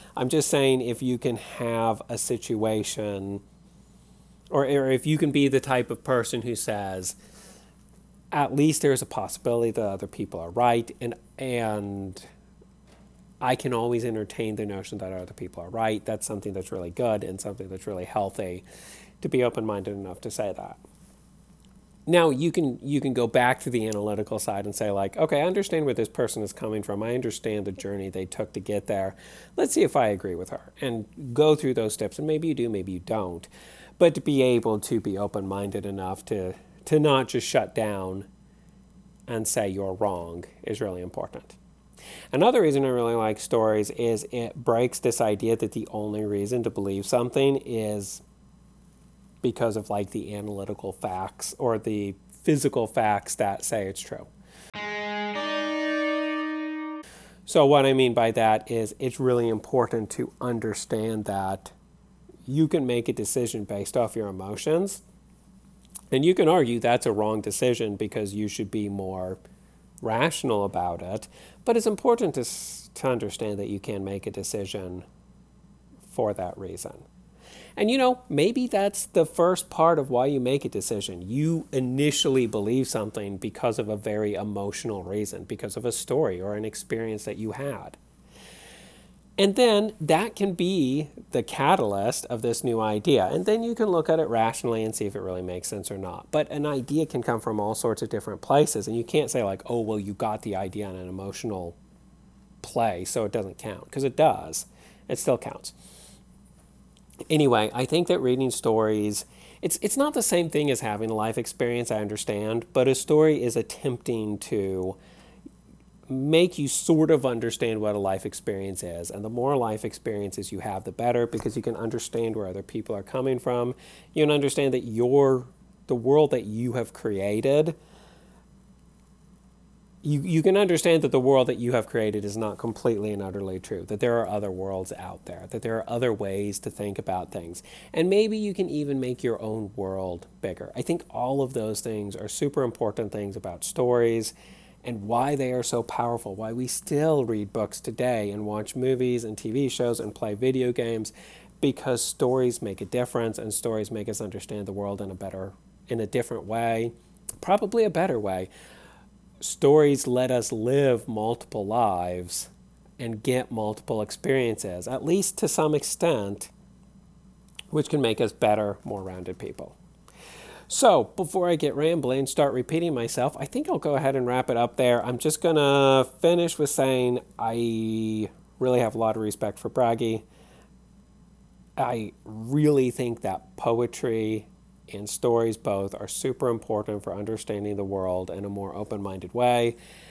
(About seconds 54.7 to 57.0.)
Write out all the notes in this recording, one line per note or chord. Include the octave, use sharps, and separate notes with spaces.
G#3
D#4 D5